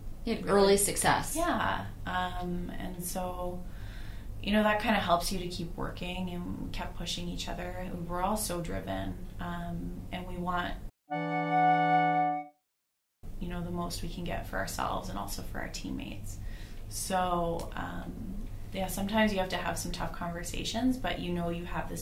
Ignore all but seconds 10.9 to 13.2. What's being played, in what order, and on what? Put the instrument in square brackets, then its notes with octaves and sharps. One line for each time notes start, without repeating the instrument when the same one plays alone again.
[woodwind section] E3 D4 D5 F#5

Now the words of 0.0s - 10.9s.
Really? early success. yeah, um, and so you know that kind of helps you to keep working, and we kept pushing each other. We're all so driven, um, and we want